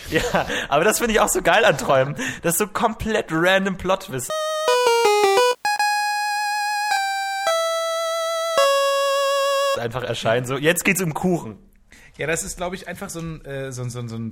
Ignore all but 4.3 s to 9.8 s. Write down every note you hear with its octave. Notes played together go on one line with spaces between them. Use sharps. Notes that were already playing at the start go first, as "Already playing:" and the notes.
Already playing: D#5
B4
A#4
G#4
G4
B4
G#5
G#5
G5
E5
C#5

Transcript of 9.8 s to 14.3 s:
einfach erscheinen. So, jetzt geht's um Kuchen. Ja, das ist, glaube ich, einfach so ein, äh, so ein, so ein, so ein,